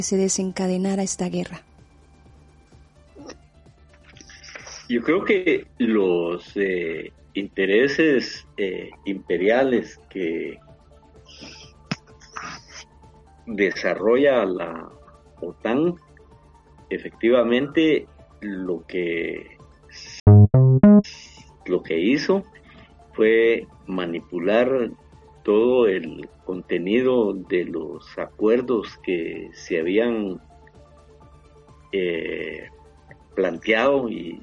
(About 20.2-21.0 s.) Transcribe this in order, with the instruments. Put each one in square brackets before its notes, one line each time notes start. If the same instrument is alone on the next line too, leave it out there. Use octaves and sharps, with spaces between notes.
[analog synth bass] G#2
C3
G#3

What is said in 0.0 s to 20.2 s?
se desencadenara esta guerra? Yo creo que los eh, intereses eh, imperiales que desarrolla la OTAN, efectivamente lo que